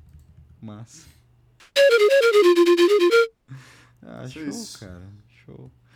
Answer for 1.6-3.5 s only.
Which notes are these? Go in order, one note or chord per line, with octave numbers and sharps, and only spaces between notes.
C#5
A#4
G#4
C#5
A#4
G#4
F4
F4
F4
F4
G#4
F4
A#4